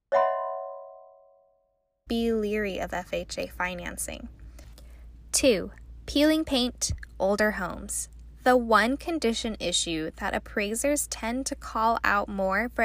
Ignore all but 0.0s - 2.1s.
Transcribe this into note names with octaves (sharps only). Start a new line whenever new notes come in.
C#5 D#5 E5 F#5 B5 C6